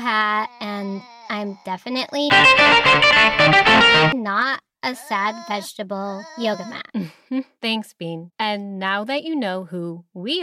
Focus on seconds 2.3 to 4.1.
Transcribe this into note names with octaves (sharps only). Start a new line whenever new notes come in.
D3 G4
C5
A3 D4 D5
A#4
D3 C5
D5
A3 D4
D#3 D5
G4
A3 C4 F4 A4
A#4
D#3